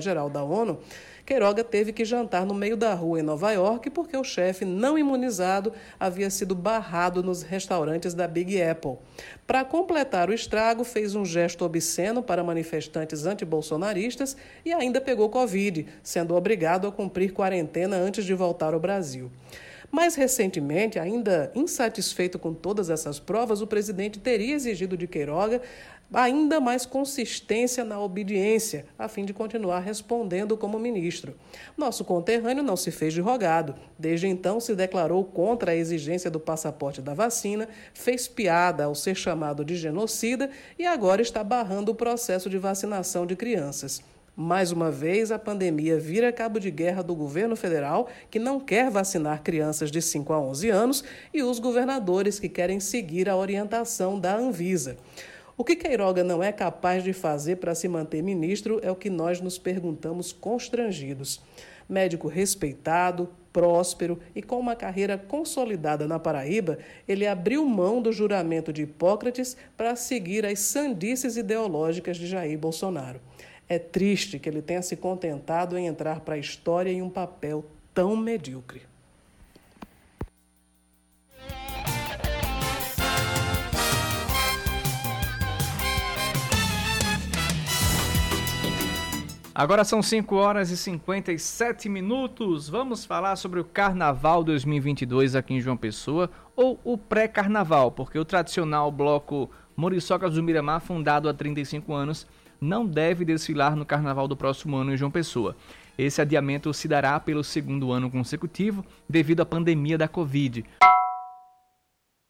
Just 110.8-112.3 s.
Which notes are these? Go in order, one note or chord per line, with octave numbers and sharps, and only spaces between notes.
F#5 B5 C#6 E6 C7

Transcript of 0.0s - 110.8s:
Geral da ONU, Queiroga teve que jantar no meio da rua em Nova York porque o chefe não imunizado havia sido barrado nos restaurantes da Big Apple. Para completar o estrago, fez um gesto obsceno para manifestantes antibolsonaristas e ainda pegou Covid, sendo obrigado a cumprir quarentena antes de voltar ao Brasil. Mais recentemente, ainda insatisfeito com todas essas provas, o presidente teria exigido de Queiroga ainda mais consistência na obediência, a fim de continuar respondendo como ministro. Nosso conterrâneo não se fez de rogado. Desde então, se declarou contra a exigência do passaporte da vacina, fez piada ao ser chamado de genocida e agora está barrando o processo de vacinação de crianças. Mais uma vez, a pandemia vira cabo de guerra do governo federal, que não quer vacinar crianças de 5 a 11 anos, e os governadores que querem seguir a orientação da Anvisa. O que Queiroga não é capaz de fazer para se manter ministro é o que nós nos perguntamos constrangidos. Médico respeitado, próspero e com uma carreira consolidada na Paraíba, ele abriu mão do juramento de Hipócrates para seguir as sandices ideológicas de Jair Bolsonaro. É triste que ele tenha se contentado em entrar para a história em um papel tão medíocre. Agora são 5 horas e 57 minutos. Vamos falar sobre o Carnaval 2022 aqui em João Pessoa ou o pré-carnaval, porque o tradicional bloco Muriçocas do Miramar, fundado há 35 anos, não deve desfilar no carnaval do próximo ano em João Pessoa. Esse adiamento se dará pelo segundo ano consecutivo devido à pandemia da Covid.